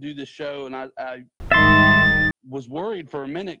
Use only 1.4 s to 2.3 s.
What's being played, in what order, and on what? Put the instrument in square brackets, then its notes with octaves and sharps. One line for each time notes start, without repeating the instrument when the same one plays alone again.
[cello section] G#2 D#3 G3 [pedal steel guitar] E5 C6 [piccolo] A6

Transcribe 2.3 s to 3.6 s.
was worried for a minute